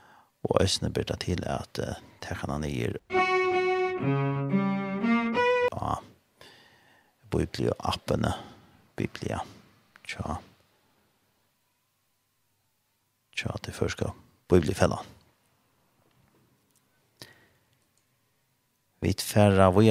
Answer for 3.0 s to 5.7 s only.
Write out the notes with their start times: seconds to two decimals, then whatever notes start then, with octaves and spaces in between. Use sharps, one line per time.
3.14 F#4
3.51 F#4
4.00 C#3
4.52 G3
5.03 A#3
5.35 B4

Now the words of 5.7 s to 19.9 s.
av biblia-appene biblia tja tja til først bibliafellan. Vi tferra vi